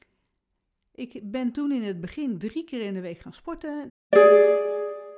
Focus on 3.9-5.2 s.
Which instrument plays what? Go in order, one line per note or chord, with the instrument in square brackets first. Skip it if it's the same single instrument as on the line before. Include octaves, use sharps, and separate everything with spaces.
[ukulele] G#4 D5